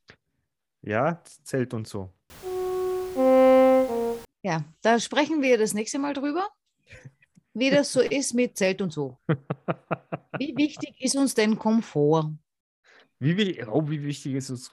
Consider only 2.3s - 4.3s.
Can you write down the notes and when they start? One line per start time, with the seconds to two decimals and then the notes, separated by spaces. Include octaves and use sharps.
2.44 F#4
3.17 C4
3.88 A#3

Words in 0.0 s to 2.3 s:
Ja, Zelt und so.